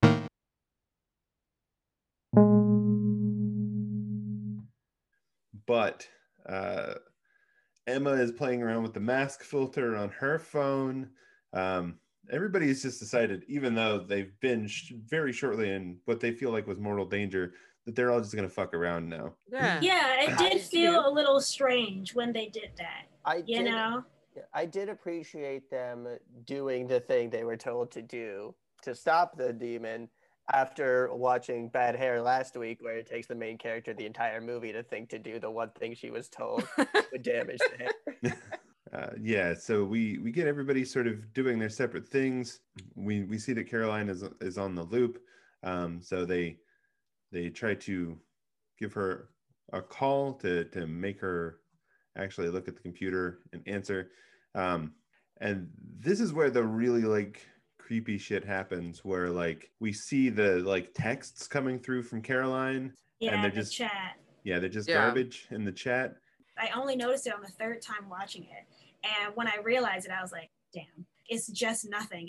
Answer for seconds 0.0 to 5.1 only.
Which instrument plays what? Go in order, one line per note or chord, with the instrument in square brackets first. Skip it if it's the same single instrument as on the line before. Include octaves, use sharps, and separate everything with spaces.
[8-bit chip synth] A2 D#3 A#3
[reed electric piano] A#2 G#3